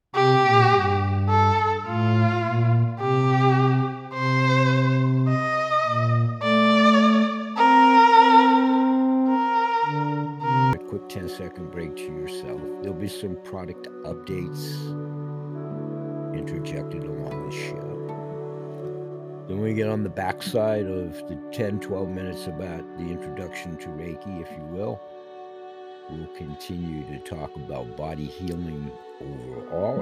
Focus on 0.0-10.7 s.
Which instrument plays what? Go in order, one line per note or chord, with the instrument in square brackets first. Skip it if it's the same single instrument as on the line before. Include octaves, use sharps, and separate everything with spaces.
[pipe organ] C3 [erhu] G4
[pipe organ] A#2
G2
[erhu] A4
[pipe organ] A2 [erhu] F4
[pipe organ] A#2
[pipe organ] C3 [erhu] G4
[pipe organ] C3 [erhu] C5
[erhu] D#5
[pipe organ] A#2
[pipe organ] A3 [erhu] D5
[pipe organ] C4 [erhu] A#4
[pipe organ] C4
[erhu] A#4
[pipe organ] D3
[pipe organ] C3 [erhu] A#4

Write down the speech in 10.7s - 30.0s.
a quick 10 second break to yourself. There'll be some product updates interjected along the show. Then we get on the backside of the 10 12 minutes about the introduction to Reiki, if you will. We'll continue to talk about body healing overall.